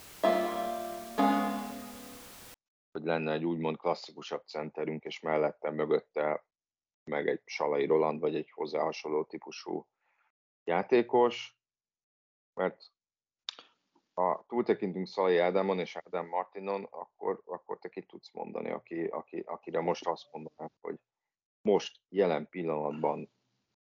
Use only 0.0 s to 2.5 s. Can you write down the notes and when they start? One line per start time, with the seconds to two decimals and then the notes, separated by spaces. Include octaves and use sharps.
0.23 G3 A#3 F4 E5
1.18 G#3 B3 C#4 F5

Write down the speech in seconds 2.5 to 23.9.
hogy lenne egy úgymond klasszikusabb centerünk, és mellette, mögötte meg egy Salai Roland, vagy egy hozzá hasonló típusú játékos, mert ha túltekintünk Szalai Ádámon és Ádám Martinon, akkor, akkor te ki tudsz mondani, aki, aki, akire most azt mondanám, hogy most jelen pillanatban